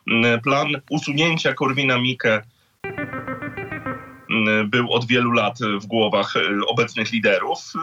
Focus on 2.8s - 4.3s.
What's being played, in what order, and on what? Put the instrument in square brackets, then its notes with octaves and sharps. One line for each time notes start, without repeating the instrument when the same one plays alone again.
[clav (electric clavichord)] G4
D4
C4
C4
D4
G4
D#4
C4